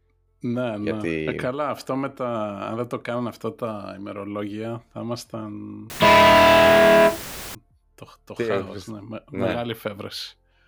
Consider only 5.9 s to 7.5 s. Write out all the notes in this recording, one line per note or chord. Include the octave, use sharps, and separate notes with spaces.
G#3 E4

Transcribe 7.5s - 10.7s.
το, το χάος, ναι. ναι. Μεγάλη φεύρεση.